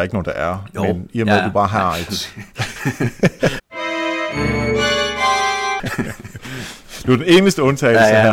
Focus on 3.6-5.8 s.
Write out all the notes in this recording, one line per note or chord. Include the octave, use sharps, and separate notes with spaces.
E4 C5 D#5
C#2 A#2 D3 C#7
G#4 D5 C#6 F#6
G4 G#4 E5 G5 C6 D6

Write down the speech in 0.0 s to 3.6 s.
der ikke nogen, der er. Jo, Men i og med, ja. at du bare har et...